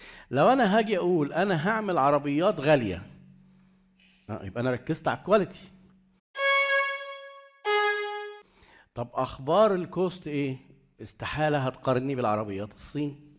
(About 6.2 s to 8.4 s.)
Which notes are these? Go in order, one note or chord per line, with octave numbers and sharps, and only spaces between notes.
C#5
G#4